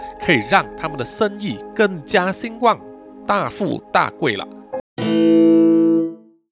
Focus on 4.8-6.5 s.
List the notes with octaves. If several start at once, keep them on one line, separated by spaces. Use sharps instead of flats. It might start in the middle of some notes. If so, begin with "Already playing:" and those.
E3 A3